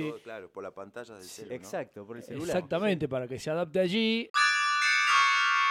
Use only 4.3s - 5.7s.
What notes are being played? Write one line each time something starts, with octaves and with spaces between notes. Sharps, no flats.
D6 D#6 F#6 G#6 A6 D7
G6 A6 C7 C#7 E7
C#6 D#6 F6 G6 B6 F7